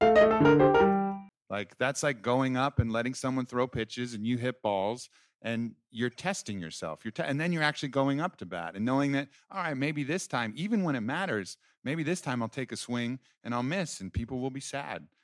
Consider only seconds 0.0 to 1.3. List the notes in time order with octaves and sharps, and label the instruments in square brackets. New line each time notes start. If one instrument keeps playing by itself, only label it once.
[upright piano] A3 [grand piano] F5
[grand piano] D#5
[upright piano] A3
[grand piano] A4
[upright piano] D3 [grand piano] A#4
[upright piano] G4 [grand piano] C5
[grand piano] A#4
[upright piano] G3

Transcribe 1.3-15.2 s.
like that's like going up and letting someone throw pitches and you hit balls and you're testing yourself. You're te- and then you're actually going up to bat and knowing that, all right, maybe this time, even when it matters, maybe this time I'll take a swing and I'll miss and people will be sad.